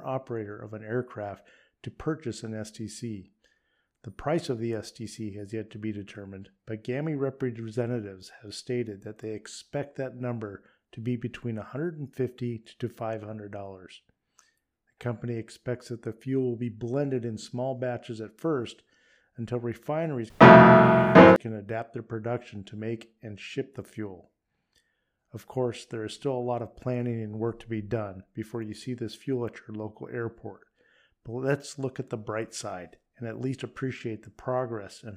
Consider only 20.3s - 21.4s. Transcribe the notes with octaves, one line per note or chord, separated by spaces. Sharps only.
C2 F2 B2 A3
F#2 A2 C4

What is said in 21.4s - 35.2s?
can adapt their production to make and ship the fuel. Of course, there is still a lot of planning and work to be done before you see this fuel at your local airport. But let's look at the bright side and at least appreciate the progress and